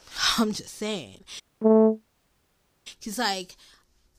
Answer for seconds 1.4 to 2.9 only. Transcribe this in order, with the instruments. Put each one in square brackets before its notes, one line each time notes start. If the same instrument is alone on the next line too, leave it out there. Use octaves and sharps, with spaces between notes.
[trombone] A3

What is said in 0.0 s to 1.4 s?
I'm just saying.